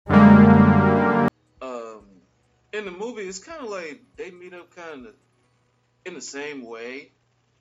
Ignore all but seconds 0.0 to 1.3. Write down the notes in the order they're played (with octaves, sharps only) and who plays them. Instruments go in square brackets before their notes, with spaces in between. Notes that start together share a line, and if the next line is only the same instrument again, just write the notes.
[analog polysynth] F#2 D3 G3 A#3 [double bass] G#3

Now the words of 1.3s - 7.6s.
um, in the movie, it's kind of like they meet up kind of in the same way.